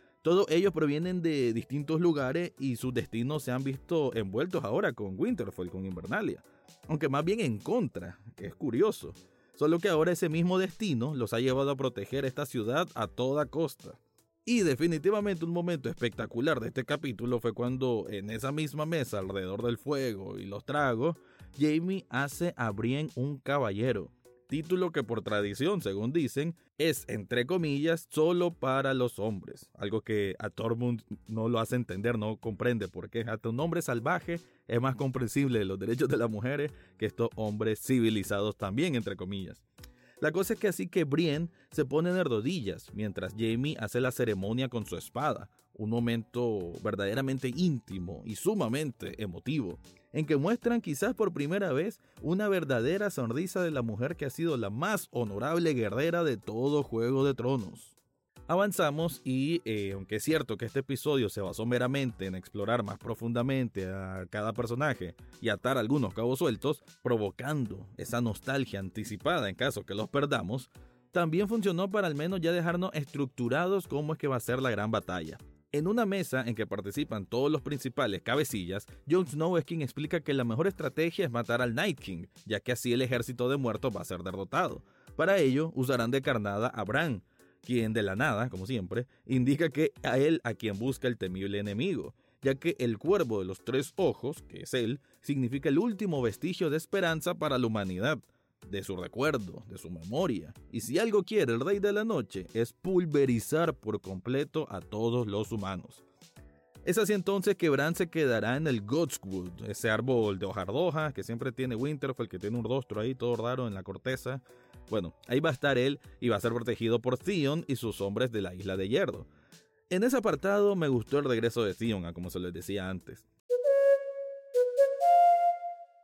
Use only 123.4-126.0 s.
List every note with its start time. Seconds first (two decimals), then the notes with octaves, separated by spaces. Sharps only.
123.50 B4
123.64 D5
123.67 C#5
124.54 B4
124.78 C#5
125.01 F5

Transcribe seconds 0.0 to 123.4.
Todos ellos provienen de distintos lugares y sus destinos se han visto envueltos ahora con Winterfell, con Invernalia. Aunque más bien en contra, que es curioso. Solo que ahora ese mismo destino los ha llevado a proteger esta ciudad a toda costa. Y definitivamente un momento espectacular de este capítulo fue cuando en esa misma mesa alrededor del fuego y los tragos, Jamie hace a un caballero título que por tradición, según dicen, es, entre comillas, solo para los hombres. Algo que a Tormund no lo hace entender, no comprende por qué. Hasta un hombre salvaje es más comprensible los derechos de las mujeres que estos hombres civilizados también, entre comillas. La cosa es que así que Brienne se pone de rodillas mientras Jamie hace la ceremonia con su espada, un momento verdaderamente íntimo y sumamente emotivo, en que muestran quizás por primera vez una verdadera sonrisa de la mujer que ha sido la más honorable guerrera de todo Juego de Tronos. Avanzamos y, eh, aunque es cierto que este episodio se basó meramente en explorar más profundamente a cada personaje y atar algunos cabos sueltos, provocando esa nostalgia anticipada en caso que los perdamos, también funcionó para al menos ya dejarnos estructurados cómo es que va a ser la gran batalla. En una mesa en que participan todos los principales cabecillas, Jon Snow es quien explica que la mejor estrategia es matar al Night King, ya que así el ejército de muertos va a ser derrotado. Para ello, usarán de carnada a Bran, quien de la nada, como siempre, indica que a él a quien busca el temible enemigo, ya que el cuervo de los tres ojos, que es él, significa el último vestigio de esperanza para la humanidad, de su recuerdo, de su memoria. Y si algo quiere el Rey de la Noche es pulverizar por completo a todos los humanos. Es así entonces que Bran se quedará en el Godswood, ese árbol de hojardoja que siempre tiene Winterfell, que tiene un rostro ahí todo raro en la corteza. Bueno, ahí va a estar él y va a ser protegido por Theon y sus hombres de la isla de hierro. En ese apartado me gustó el regreso de Theon, a como se les decía antes.